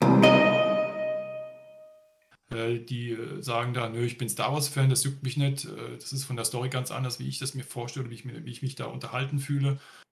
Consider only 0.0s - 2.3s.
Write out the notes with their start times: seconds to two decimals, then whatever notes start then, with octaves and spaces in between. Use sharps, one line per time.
0.02 C2
0.23 D#5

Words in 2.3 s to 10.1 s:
Äh, die äh, sagen da, nö, ich bin Star Wars-Fan, das juckt mich nicht. Äh, das ist von der Story ganz anders, wie ich das mir vorstelle, wie ich, mir, wie ich mich da unterhalten fühle.